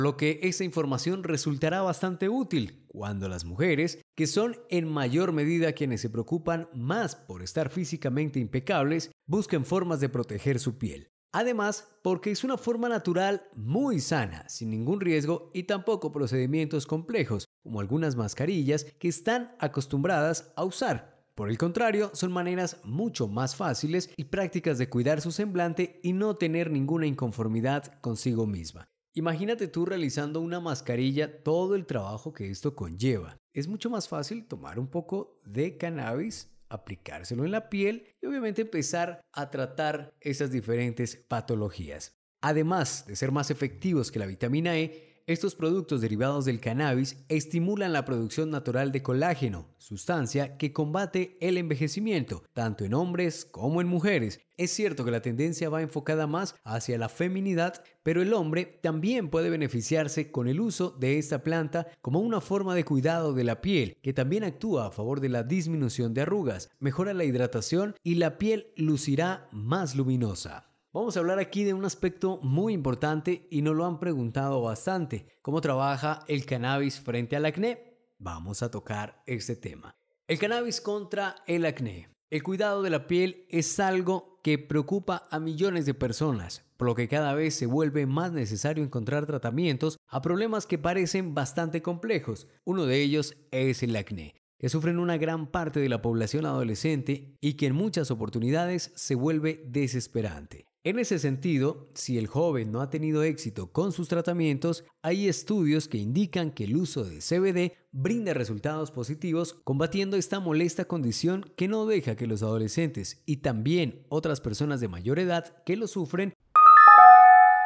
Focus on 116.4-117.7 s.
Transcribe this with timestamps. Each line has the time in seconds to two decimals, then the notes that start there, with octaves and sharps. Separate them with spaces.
116.56 D#6
116.66 E6
116.77 A6
116.88 G#5
116.98 F#5